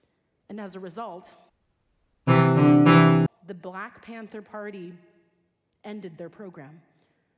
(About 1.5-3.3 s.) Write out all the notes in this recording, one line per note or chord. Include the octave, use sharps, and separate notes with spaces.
C3 E3
D3
C3 E3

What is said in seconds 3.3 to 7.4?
the Black Panther Party ended their program.